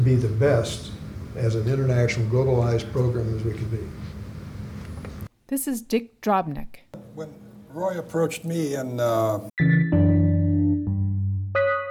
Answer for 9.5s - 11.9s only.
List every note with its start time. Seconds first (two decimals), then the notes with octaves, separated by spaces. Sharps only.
9.58 C#3 E3 A6 B6
9.92 F#2 E3 D4
10.87 G2
11.55 C#5 D#6 F#6 B6